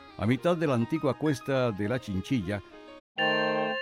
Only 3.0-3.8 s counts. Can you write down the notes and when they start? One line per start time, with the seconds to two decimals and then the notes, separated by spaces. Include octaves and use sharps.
3.18 D#3 A3 C5 G5 A6 F7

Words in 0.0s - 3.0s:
a mitad de la antigua cuesta de la Chinchilla,